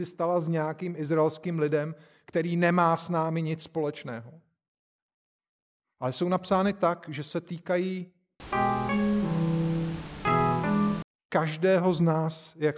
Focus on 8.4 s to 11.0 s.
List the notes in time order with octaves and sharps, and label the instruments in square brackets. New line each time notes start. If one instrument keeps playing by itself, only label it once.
[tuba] B2 [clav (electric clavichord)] G#3 G4
[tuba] G#3 [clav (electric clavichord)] C#5
[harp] D3 G3 [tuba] E3
[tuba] B2 [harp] E3 [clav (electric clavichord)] G#4 E5
[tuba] G#3 [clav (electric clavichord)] D4 [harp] D6